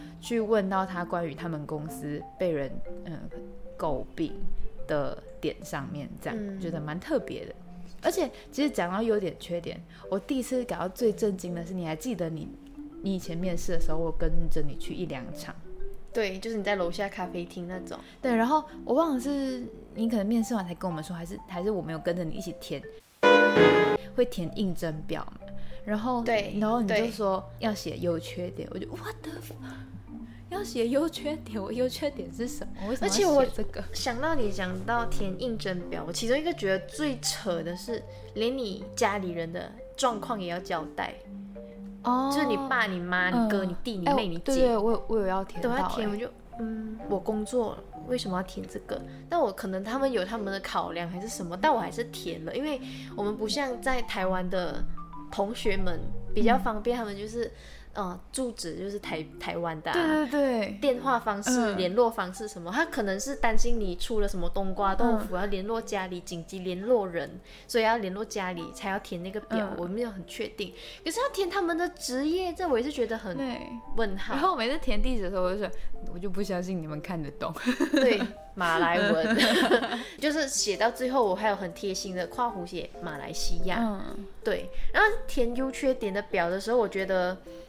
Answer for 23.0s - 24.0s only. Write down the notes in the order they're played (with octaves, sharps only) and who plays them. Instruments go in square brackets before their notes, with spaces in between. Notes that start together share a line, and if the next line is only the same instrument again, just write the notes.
[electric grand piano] G#3 D4 F4 A#4 D5 [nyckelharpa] B4
[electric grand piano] F#2 D3 F3 B3 D#4 [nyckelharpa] G#4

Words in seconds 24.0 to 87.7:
会填应征表嘛？然后对，然后你就说要写优缺点，我就 what the fuck，要写优缺点，我优缺点是什么？而且我这个想到你讲到填应征表，我其中一个觉得最扯的是，连你家里人的状况也要交代。哦就是你爸、你妈、你哥、嗯你弟、你哎妹、你姐对对，我有我有要填到、都要填，哎我就嗯，我工作，为什么要填这个？但我可能他们有他们的考量还是什么，但我还是填了，因为我们不像在台湾的同学们比较方便，他们就是呃住址就是台台湾的、啊，对对对，电话方式、嗯联络方式什么，他可能是担心你出了什么冬瓜豆腐，要联络家里紧急联络人，所以要联络家里才要填那个表，嗯我没有很确定。可是要填他们的职业，这我也是觉得很对。问号。然后我每次填地址的时候，我就说，我就不相信你们看得懂。对马来文，就是写到最后，我还有很贴心的跨湖写马来西亚。嗯，对，然后填优缺点的表的时候，我觉得